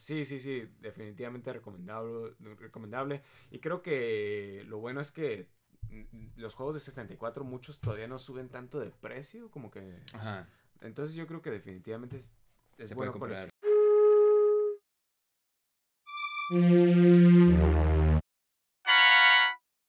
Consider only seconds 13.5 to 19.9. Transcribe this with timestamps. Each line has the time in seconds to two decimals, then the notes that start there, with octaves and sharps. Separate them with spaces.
13.64 G#4
16.04 D6
16.49 F3
17.45 D#2
18.87 F4 C#5 F5 F#5 A#5 B5